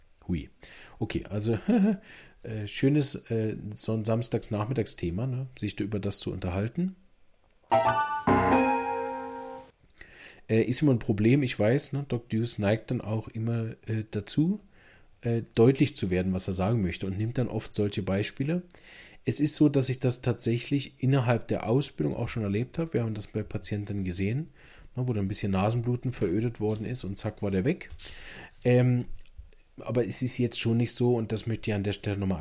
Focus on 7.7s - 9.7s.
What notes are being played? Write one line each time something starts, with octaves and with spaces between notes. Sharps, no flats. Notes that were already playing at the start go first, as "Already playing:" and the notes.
E5 G5 A#5
A5 D6 F#6
B1 F#2
C4 A#4 G#5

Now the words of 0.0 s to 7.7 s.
Hui. Okay, also äh, schönes äh, so ein Samstagsnachmittagsthema, ne, sich über das zu unterhalten.